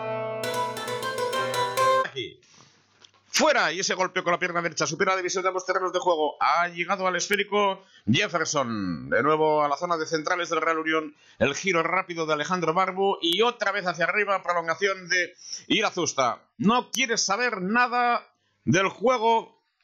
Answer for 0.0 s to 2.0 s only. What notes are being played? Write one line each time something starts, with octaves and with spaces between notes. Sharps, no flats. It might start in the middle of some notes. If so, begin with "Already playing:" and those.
Already playing: B2 A3
B4
B4
A4
B4
C5
B4
B2 G3 C5
B4
C5